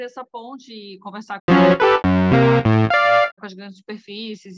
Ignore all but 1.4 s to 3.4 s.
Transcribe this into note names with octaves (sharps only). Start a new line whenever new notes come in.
F3 F#3 C#4
G4 A4 B4
F#2
C3 A#3
A2
D5 F5